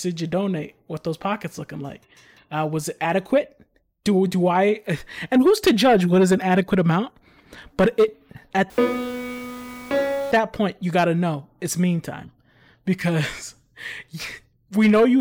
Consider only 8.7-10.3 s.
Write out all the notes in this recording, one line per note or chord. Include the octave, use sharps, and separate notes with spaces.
B3
C#4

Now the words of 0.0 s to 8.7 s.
did you donate? What those pockets looking like? Uh, was it adequate?" Do do I and who's to judge what is an adequate amount? But it at